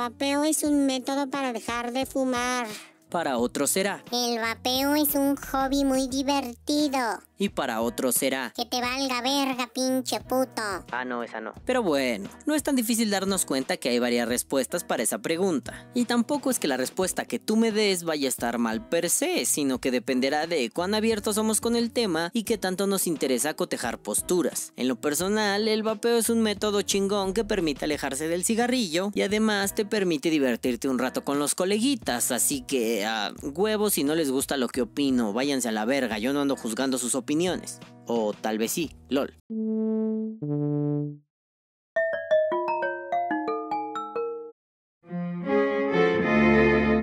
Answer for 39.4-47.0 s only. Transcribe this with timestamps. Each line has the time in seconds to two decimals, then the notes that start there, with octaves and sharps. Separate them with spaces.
39.51 A3
40.42 D3
41.96 E5
42.13 D5
42.31 D#5
42.52 F4
42.68 A#5
42.82 C#5
43.12 F5
43.31 D#4
43.48 A4
43.71 G#5
43.95 E6
44.16 A#4
45.05 F3
45.46 G#3 C#4 G#4
45.90 F3 F#4 A4
46.21 D2 C4 F4 A4 D#5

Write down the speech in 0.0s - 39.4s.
vapeo es un método para dejar de fumar. Para otros será: El vapeo es un hobby muy divertido. Y para otros será: Que te valga verga, pinche puto. Ah, no, esa no. Pero bueno, no es tan difícil darnos cuenta que hay varias respuestas para esa pregunta. Y tampoco es que la respuesta que tú me des vaya a estar mal per se, sino que dependerá de cuán abiertos somos con el tema y qué tanto nos interesa cotejar posturas. En lo personal, el vapeo es un método chingón que permite alejarse del cigarrillo y además te permite divertirte un rato con los coleguitas, así que a huevos si no les gusta lo que opino, váyanse a la verga, yo no ando juzgando sus opiniones. O tal vez sí, lol.